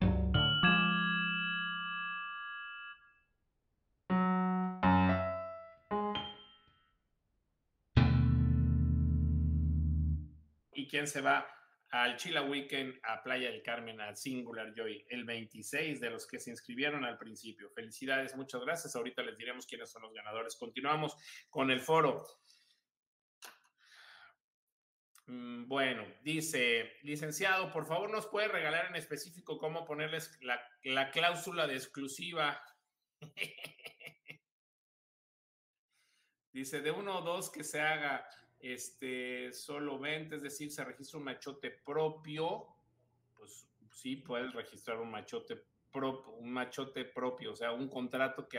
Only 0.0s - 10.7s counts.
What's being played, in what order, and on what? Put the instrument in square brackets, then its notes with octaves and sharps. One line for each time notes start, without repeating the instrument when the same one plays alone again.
[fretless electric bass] C#2 G2 F#3
[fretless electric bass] A2 D3 [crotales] F6 F#7
[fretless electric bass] F3 G#3 [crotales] D6 G#6 E7
[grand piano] F#3
F#2
E5
G#3
G7
[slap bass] D#2 B2 D3 A3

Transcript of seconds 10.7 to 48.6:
¿Y quién se va al Chila Weekend a Playa del Carmen, al Singular Joy? El 26 de los que se inscribieron al principio. Felicidades, muchas gracias. Ahorita les diremos quiénes son los ganadores. Continuamos con el foro. Mm, bueno, dice, licenciado, por favor nos puede regalar en específico cómo ponerles la, la cláusula de exclusiva. Dice, de uno o dos que se haga este, solo venta, es decir, se registra un machote propio, pues sí, puedes registrar un machote, propio, un machote propio, o sea, un contrato que